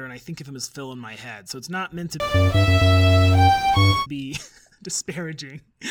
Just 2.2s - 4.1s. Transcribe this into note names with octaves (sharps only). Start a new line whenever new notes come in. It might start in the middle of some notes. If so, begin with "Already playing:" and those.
Already playing: D5
F#2
G2 E5
F#2
F#2
G5
G2 C#6